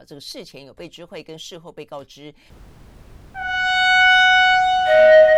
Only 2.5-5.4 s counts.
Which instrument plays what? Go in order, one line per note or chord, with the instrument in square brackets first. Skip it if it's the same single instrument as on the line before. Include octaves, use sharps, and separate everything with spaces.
[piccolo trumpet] F#5
[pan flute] D#5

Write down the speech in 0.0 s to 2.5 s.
这个事前有被知会跟事后被告知，